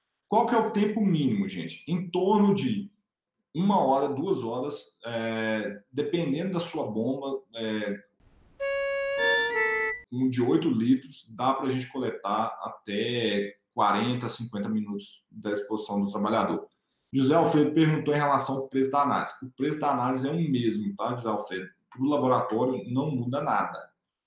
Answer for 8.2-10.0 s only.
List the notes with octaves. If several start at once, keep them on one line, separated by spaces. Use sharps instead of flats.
C#5
A#4 A6
A4 B6